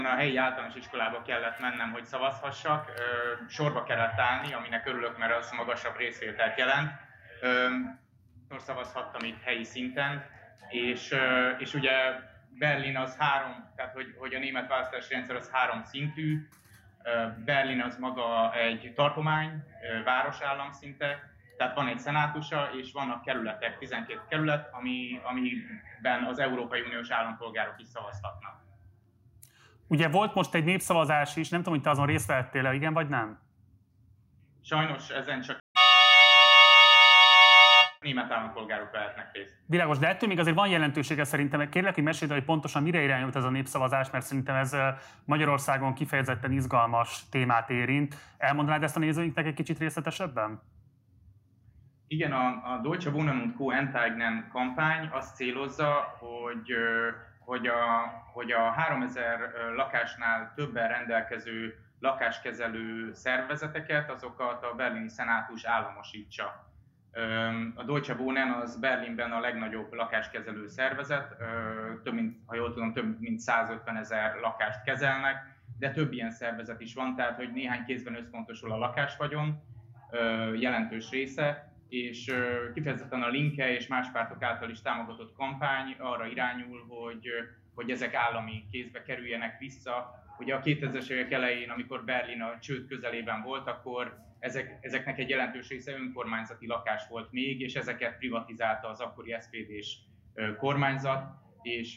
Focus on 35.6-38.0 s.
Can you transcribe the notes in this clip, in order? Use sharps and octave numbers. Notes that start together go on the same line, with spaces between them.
D5 F#5 A#5 C#6 D#6